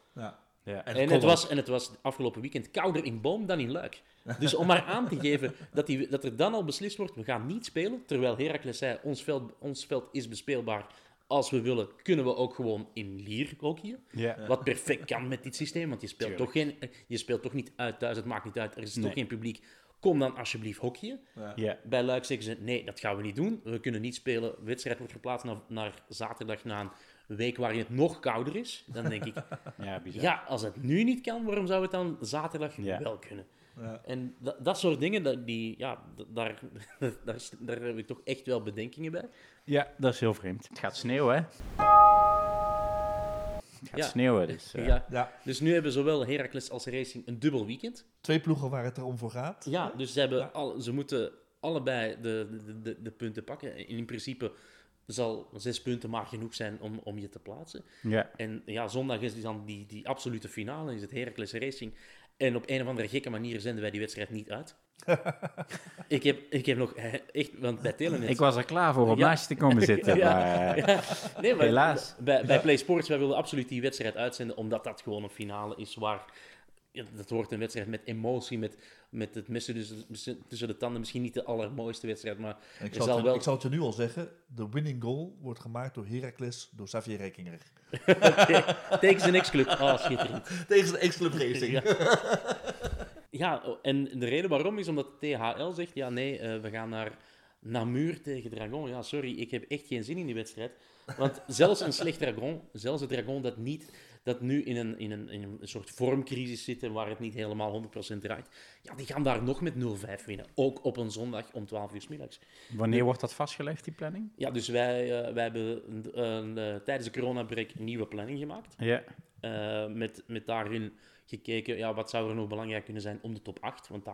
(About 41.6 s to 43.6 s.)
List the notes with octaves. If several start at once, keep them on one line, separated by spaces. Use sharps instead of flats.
G#4 D#5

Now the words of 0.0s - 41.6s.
Ja. ja. En En het, was, en het was afgelopen weekend kouder in Boom dan in Luik. Dus om maar aan te geven dat, die, dat er dan al beslist wordt, we gaan niet spelen. Terwijl Heracles zei, ons veld, ons veld is bespeelbaar. Als we willen, kunnen we ook gewoon in Lier hockeyen. ja. Wat perfect kan met dit systeem, want je speelt, toch, geen, je speelt toch niet uit thuis, het maakt niet uit. Er is Nee. toch geen publiek. Kom dan alsjeblieft hockeyen. ja. Bij Luik zeggen ze, nee, dat gaan we niet doen. We kunnen niet spelen. De wedstrijd wordt verplaatst naar, naar zaterdag na een week waarin het nog kouder is. Dan denk ik, ja, bizar. ja, als het nu niet kan, waarom zou het dan zaterdag Ja. wel kunnen? Ja. En dat, dat soort dingen, dat, die, ja, daar, daar, heb ik toch echt wel bedenkingen bij. Ja, dat is heel vreemd. Het gaat sneeuwen, hè?